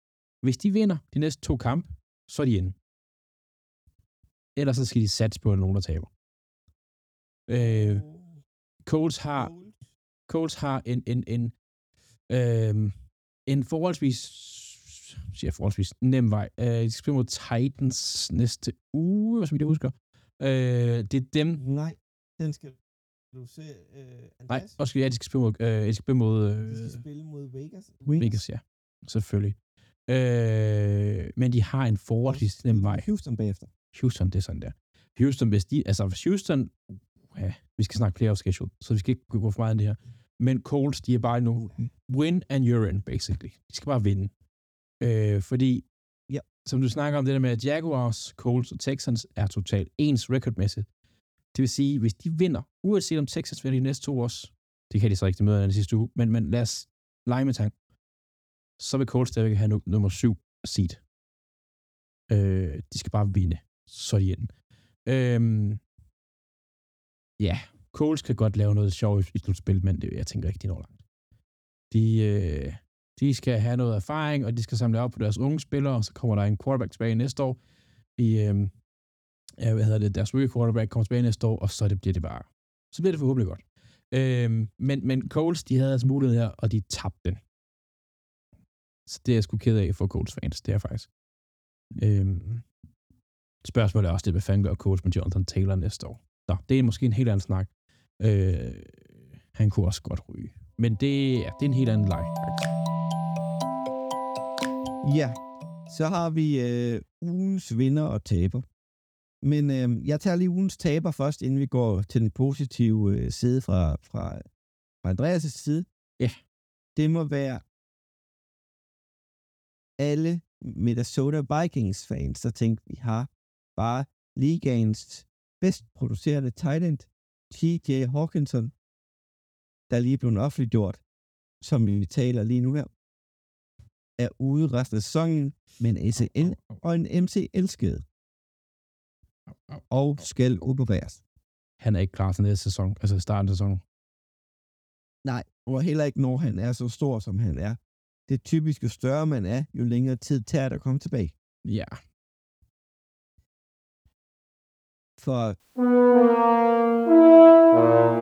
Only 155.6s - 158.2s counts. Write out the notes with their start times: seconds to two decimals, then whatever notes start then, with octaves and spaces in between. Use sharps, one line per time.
155.78 B3
156.14 A#3
157.08 E4
157.72 A#2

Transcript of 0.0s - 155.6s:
Hvis de vinder de næste to kampe, så er de inde. Ellers så skal de satse på, at nogen der taber. Øh, Coles har, Coles har en, en, en, øh, en forholdsvis, siger jeg forholdsvis nem vej. Øh, de skal spille mod Titans næste uge, som jeg husker. Øh, det er dem, Nej, den skal du se. Øh, Nej, og skal, ja, de skal spille mod, øh, de skal spille mod de øh, skal spille mod Vegas. Vegas, ja. Selvfølgelig. Øh, men de har en forholdsvis nem vej. Houston bagefter. Houston, det er sådan der. Houston, hvis de, altså hvis Houston, ja, vi skal snakke playoff schedule, så vi skal ikke gå for meget ind i det her. Men Colts, de er bare nu win and you're in, basically. De skal bare vinde. Øh, fordi, som du snakker om det der med, at Jaguars, Colts og Texans er totalt ens recordmæssigt. Det vil sige, hvis de vinder, uanset om Texas vinder de næste to år, det kan de så ikke til den sidste uge, men, men lad os lege med tanken, så vil Colts stadigvæk have nummer syv seed. Øh, de skal bare vinde, så er de inde. Øh, ja, Coles kan godt lave noget sjovt i- slutspillet, slutspil, men det, jeg tænker ikke, de når langt. De, øh, de skal have noget erfaring, og de skal samle op på deres unge spillere, og så kommer der en quarterback tilbage næste år. I, øh, ja, hvad hedder det, deres rookie quarterback kommer tilbage næste år, og så det bliver det bare. Så bliver det forhåbentlig godt. Øhm, men, men Coles, de havde altså mulighed her, og de tabte den. Så det er jeg sgu ked af for Coles fans, det er faktisk. Øhm, spørgsmålet er også det, hvad fanden gør coach med Jonathan Taylor næste år? Nå, det er måske en helt anden snak. Øh, han kunne også godt ryge. Men det, ja, det er en helt anden leg. Ja, så har vi øh, ugens vinder og taber. Men øh, jeg tager lige ugens taber først, inden vi går til den positive øh, side fra, fra, fra Andreas' side. Ja. Det må være alle Minnesota Vikings fans, der tænkte, vi har bare ligaens bedst producerende tight end, TJ Hawkinson, der lige blev offentliggjort, som vi taler lige nu her, er ude resten af sæsonen med en ACL og en MCL-skade, og skal opereres. Han er ikke klar til næste sæson, altså starten af sæsonen. Nej, og heller ikke når han er så stor, som han er. Det typisk, jo større man er, jo længere tid tager det at komme tilbage. Ja. For